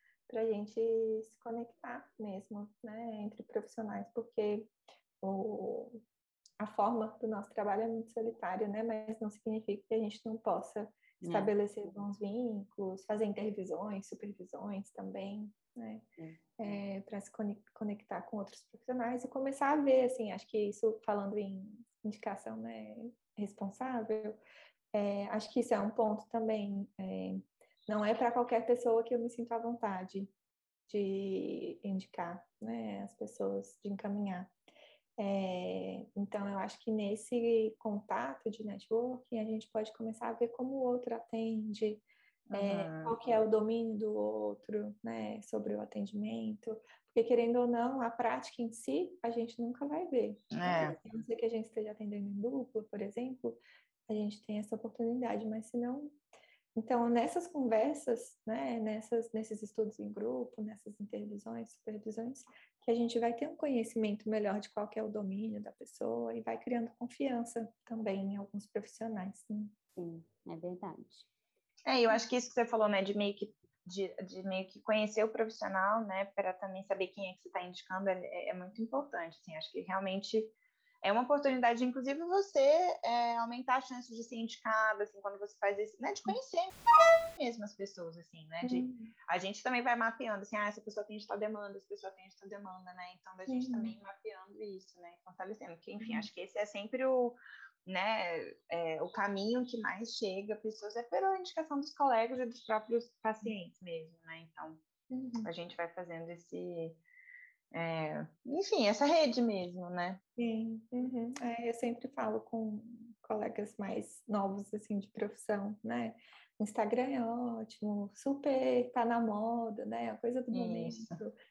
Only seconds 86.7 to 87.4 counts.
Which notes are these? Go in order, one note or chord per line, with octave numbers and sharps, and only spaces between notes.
A#5
D#6
E5